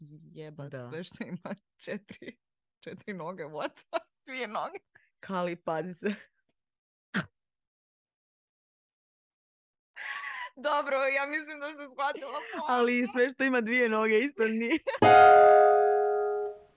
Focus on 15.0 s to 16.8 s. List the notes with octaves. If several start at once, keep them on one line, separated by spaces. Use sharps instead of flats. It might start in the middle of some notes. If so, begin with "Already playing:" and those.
G#4 D#5 F5 F#5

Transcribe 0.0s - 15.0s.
jebat Da. sve što ima četiri, četiri noge, what? Dvije noge. Kali, pazi se. Dobro, ja mislim da se shvatila. Ali sve što ima dvije noge isto nije,